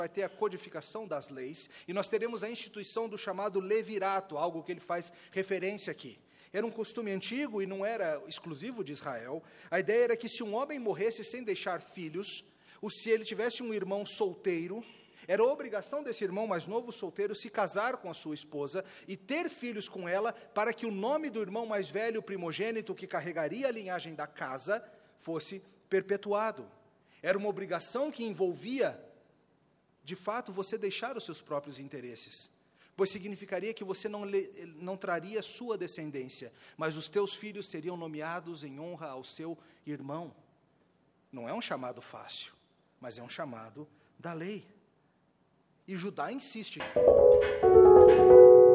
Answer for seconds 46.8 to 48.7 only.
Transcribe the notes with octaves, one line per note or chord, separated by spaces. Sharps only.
B4 D5
A4 C#5
G#4 B4
F#4 A4
F#4 A4
G#4
G#4 B4
F#4 A4
F#4
G#4 B4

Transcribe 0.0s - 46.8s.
vai ter a codificação das leis e nós teremos a instituição do chamado levirato, algo que ele faz referência aqui. Era um costume antigo e não era exclusivo de Israel. A ideia era que se um homem morresse sem deixar filhos, ou se ele tivesse um irmão solteiro, era obrigação desse irmão mais novo solteiro se casar com a sua esposa e ter filhos com ela, para que o nome do irmão mais velho, primogênito, que carregaria a linhagem da casa, fosse perpetuado. Era uma obrigação que envolvia, de fato, você deixar os seus próprios interesses pois significaria que você não, não traria sua descendência, mas os teus filhos seriam nomeados em honra ao seu irmão. Não é um chamado fácil, mas é um chamado da lei. E Judá insiste